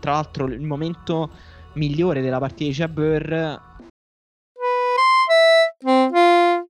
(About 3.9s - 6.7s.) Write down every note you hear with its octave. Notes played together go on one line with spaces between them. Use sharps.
B4
C6
E5
C4
F4